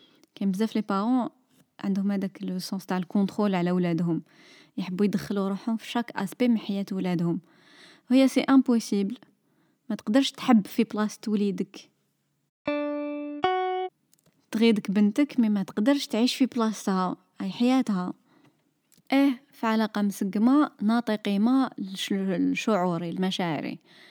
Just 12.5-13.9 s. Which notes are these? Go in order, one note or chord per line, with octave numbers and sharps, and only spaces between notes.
D4
F#4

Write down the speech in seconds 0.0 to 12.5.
كاين بزاف les parents عندهم هذاك le sens تاع ال contrôle على ولادهم. يحبوا يدخلوا روحهم في chaque aspect من حياة ولادهم. وهي c'est impossible ما تقدرش تحب في بلاصة وليدك.